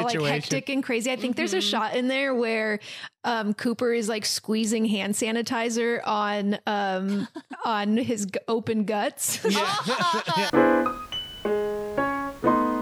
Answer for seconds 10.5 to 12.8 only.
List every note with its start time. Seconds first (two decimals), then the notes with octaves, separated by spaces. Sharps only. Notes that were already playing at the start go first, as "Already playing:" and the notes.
10.53 B3 D4 E4 G#4 B4 C5
10.86 D#6
11.12 F#7
11.45 G#3
11.97 C#4 C#5
12.42 A3 B3 D#4 C6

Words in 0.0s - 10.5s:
situation. like hectic and crazy. I think there's a shot in there where um, Cooper is like squeezing hand sanitizer on um, on his g- open guts.